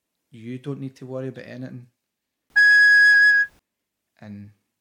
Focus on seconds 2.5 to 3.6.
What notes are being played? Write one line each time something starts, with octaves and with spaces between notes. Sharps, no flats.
G#6